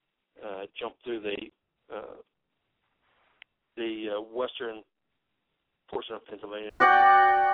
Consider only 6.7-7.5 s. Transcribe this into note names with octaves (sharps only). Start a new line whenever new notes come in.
F#4 D5 F#5 G5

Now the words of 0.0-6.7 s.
uh, jump through the uh, the uh, western portion of Pennsylvania.